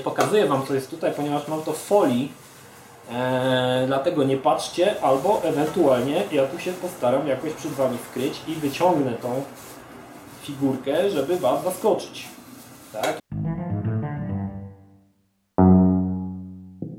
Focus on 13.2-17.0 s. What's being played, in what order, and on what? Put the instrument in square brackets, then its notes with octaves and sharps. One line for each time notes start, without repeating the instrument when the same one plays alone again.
[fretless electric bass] G#1
E3
F3
G#2
A2
D3
D1
G2
[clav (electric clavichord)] F#2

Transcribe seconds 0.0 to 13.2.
pokazuję Wam, co jest tutaj, ponieważ mam to w folii Eee, dlatego nie patrzcie, albo ewentualnie ja tu się postaram jakoś przed Wami skryć i wyciągnę tą figurkę, żeby Was zaskoczyć. Tak